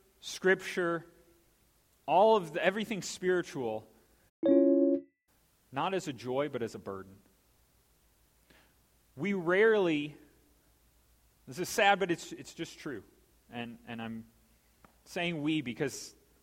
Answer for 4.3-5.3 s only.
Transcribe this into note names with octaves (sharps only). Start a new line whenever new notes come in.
C#4 E4 F4 C#5